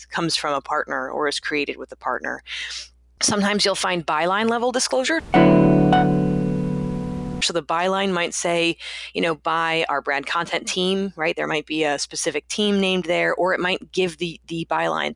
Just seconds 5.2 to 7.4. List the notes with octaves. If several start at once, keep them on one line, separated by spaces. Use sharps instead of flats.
D2 D3 F#3 B3 E4 F#5
F#5